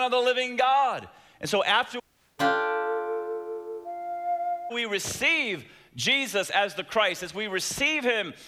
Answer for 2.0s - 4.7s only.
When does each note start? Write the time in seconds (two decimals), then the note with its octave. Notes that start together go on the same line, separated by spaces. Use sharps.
2.39 D4 F4 G4 A4
3.84 F5